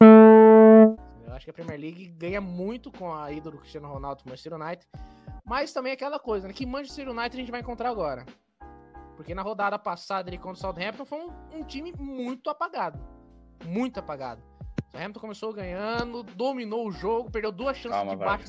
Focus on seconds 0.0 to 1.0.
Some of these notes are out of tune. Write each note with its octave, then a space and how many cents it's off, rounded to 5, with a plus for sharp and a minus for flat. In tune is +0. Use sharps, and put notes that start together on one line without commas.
A3 +0